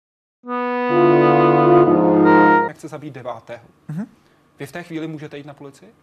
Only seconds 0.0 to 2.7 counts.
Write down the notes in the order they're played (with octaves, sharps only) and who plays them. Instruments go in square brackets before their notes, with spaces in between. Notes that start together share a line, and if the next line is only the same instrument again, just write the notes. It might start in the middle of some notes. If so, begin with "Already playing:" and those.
[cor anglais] B3
[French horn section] D3 E4 F4
G#2 F3 D#4
[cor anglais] A#4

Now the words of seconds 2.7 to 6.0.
jak chce zabít devátého. Uh-huh. Vy v té chvíli můžete jít na policii?